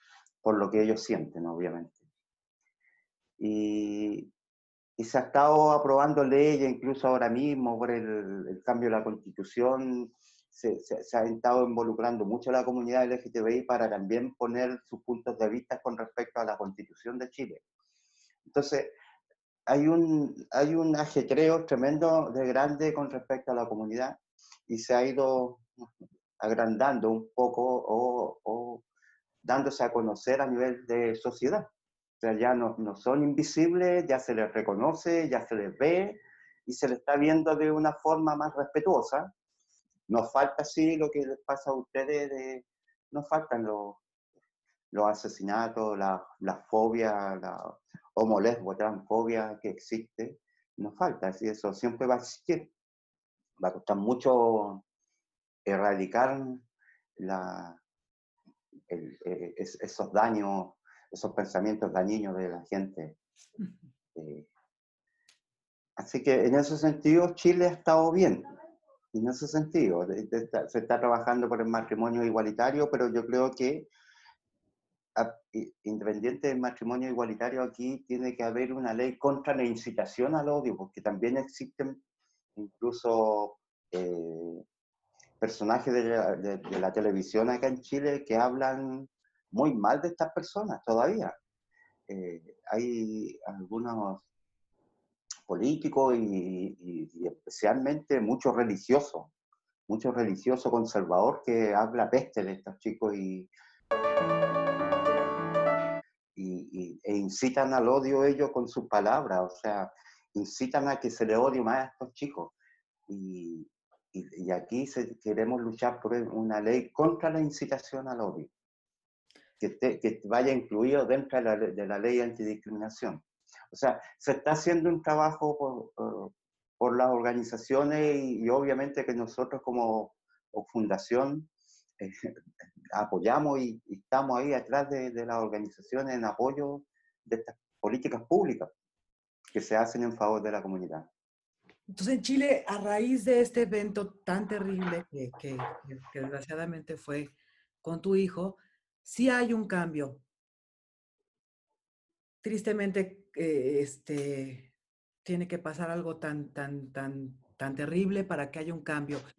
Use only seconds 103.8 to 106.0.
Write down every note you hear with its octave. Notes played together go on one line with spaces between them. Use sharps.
A3 C#5
D5
E3 C#5
D5
C#5
C#4 D5
C#5
G2 D5
C#5
A3 D5
C#5
E3
D5
D4 E5